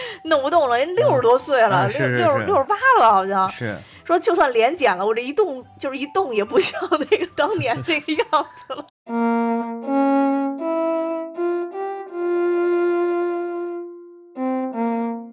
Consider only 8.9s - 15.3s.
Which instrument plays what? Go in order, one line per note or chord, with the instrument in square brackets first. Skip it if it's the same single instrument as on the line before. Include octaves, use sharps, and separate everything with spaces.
[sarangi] A#3
C#4
E4
F4
G4
F4
C4
A#3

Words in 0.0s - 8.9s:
弄不动了。人六十多岁了，六六是六十八了，好像是说就算脸减了，我这一动就是一动也不像那个当年那个样子了。